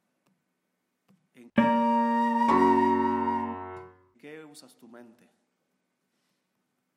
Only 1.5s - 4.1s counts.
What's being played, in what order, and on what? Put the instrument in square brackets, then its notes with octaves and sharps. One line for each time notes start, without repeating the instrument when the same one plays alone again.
[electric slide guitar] A#3 A#4 D5 [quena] A#5
[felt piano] F#2 B5 C#6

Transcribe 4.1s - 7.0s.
qué usas tu mente?